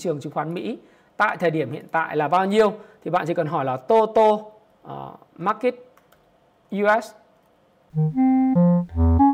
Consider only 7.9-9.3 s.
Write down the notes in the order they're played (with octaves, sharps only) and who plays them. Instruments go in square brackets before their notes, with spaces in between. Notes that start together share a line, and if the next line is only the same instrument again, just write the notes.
[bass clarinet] D#3
C4
F3
E2
C#4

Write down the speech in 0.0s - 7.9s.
trường chứng khoán Mỹ tại thời điểm hiện tại là bao nhiêu thì bạn chỉ cần hỏi là total uh, ờ, market US